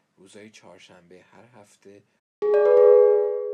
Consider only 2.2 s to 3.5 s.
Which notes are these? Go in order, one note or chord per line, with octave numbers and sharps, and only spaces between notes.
G#4
D5
B4
G#4